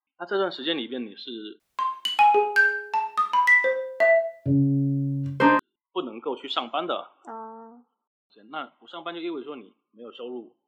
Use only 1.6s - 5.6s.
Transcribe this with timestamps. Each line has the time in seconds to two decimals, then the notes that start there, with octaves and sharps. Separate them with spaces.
1.79 C6
2.05 F#7
2.19 G#5
2.34 G#4
2.56 G6
2.94 A5
3.18 D#6
3.33 B5
3.47 B6
3.64 C5
4.00 E5
4.46 C#3
5.40 D4 D#4 C5